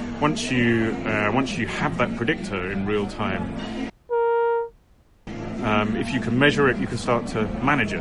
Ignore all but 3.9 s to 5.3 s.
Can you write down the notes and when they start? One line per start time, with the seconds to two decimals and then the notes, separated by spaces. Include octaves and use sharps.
4.12 A#4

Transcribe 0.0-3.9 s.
once you uh, once you have that predictor in real time,